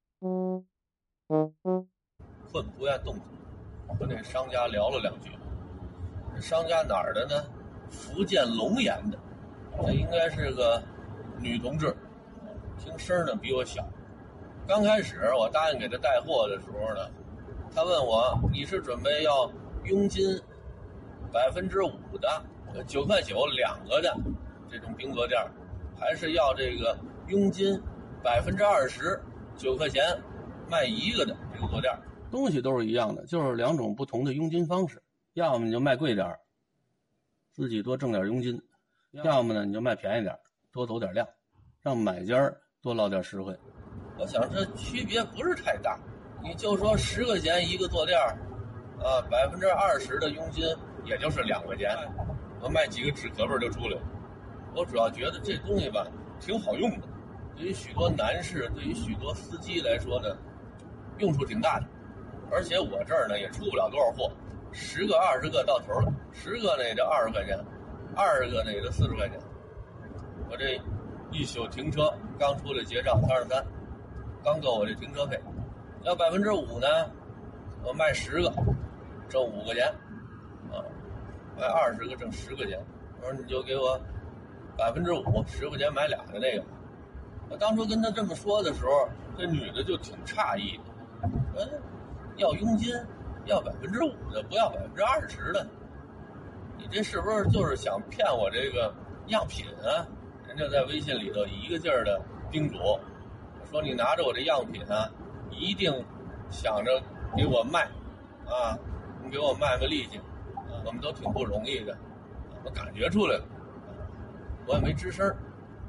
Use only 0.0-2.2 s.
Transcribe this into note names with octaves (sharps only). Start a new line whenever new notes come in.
F#3
D#3
F#3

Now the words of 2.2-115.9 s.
困不愿动弹，和那商家聊了两句。这商家哪儿的呢？福建龙岩的，这应该是个女同志，听声呢比我小。刚开始我答应给他带货的时候呢。他问我：“你是准备要佣金百分之五的九块九两个的这种冰格垫，还是要这个佣金百分之二十九块钱卖一个的这个坐垫？东西都是一样的，就是两种不同的佣金方式。要么你就卖贵点自己多挣点佣金；要么呢你就卖便宜点多走点量，让买家多捞点实惠。我想这区别不是太大。”你就说十块钱一个坐垫儿，啊，百分之二十的佣金，也就是两块钱，我卖几个纸壳儿就出来了。我主要觉得这东西吧，挺好用的，对于许多男士，对于许多司机来说呢，用处挺大的。而且我这儿呢也出不了多少货，十个二十个到头了，十个呢也就二十块钱，二十个呢也就四十块钱。我这一宿停车刚出来结账三十三，刚够我这停车费。要百分之五呢，我卖十个，挣五块钱，啊，卖二十个挣十块钱。我说你就给我百分之五，十块钱买俩的那个。我当初跟他这么说的时候，这女的就挺诧异的，嗯，要佣金，要百分之五的，不要百分之二十的，你这是不是就是想骗我这个样品啊？人家在微信里头一个劲儿的叮嘱，说你拿着我这样品呢。一定想着给我卖，啊，你给我卖个力气，我们都挺不容易的，我感觉出来了，我也没吱声